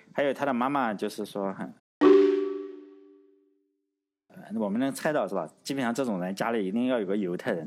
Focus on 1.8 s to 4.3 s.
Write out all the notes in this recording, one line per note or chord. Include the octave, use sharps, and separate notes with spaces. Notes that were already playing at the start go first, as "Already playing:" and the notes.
D4 F#4 G4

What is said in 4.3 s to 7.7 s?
我们能猜到是吧？基本上这种人家里一定要有个犹太人。